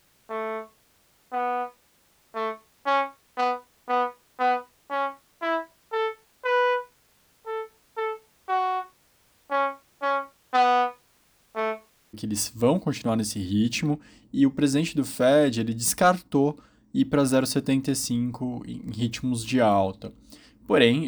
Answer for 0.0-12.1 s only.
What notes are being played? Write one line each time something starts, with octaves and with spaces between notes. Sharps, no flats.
A3
B3
A3
C#4
B3
B3
B3
C#4
E4
A4
B4
A4
A4
F#4
C#4
C#4
B3
A3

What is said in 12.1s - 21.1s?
que eles vão continuar nesse ritmo e o presidente do Fed ele descartou ir para 0,75 em ritmos de alta. Porém,